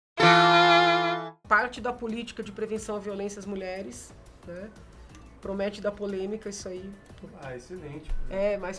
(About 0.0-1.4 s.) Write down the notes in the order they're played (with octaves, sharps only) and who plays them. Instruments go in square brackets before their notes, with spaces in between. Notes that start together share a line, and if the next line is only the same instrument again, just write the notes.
[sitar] E3 A4 [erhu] F4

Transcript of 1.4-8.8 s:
parte da política de prevenção à violência às mulheres. Né? Promete dar polêmica isso aí. Ah, excelente. É, mas